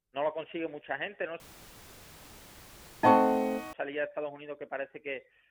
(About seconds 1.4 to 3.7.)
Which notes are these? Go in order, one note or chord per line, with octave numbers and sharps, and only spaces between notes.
A3 C4 D#4 A4 D#5 F#5 C#6